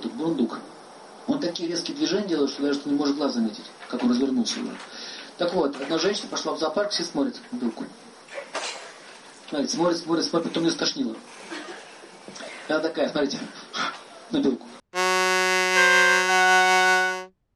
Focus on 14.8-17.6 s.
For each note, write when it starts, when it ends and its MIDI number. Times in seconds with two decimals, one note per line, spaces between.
14.96 17.22 54
15.77 16.19 72
16.29 17.16 78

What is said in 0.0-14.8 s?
этот брундук. Он такие резкие движения делает, что даже не может глаз заметить, как он развернулся уже. Так вот, одна женщина пошла в зоопарк, все смотрят на белку. Смотрите, смотрит, смотрит, смотрит, потом ее стошнило. И она такая, смотрите, на белку.